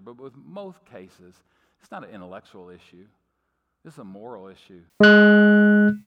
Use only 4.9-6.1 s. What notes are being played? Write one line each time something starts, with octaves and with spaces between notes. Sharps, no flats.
G#3 F#6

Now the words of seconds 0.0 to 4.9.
but with most cases, it's not an intellectual issue. This is a moral issue